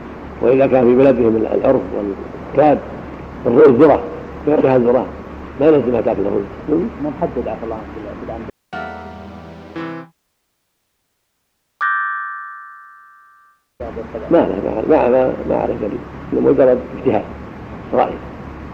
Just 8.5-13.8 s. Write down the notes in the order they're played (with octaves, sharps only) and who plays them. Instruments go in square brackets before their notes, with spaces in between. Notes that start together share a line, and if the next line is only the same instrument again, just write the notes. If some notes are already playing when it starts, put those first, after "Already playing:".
[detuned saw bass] E2 [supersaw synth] G#2 G3 [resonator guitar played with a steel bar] A#3 A4 E5 [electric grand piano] F#5
[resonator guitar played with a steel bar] C3 C4 E4 [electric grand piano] E3
[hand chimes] D6 E6 F#6 G6 A6 A#6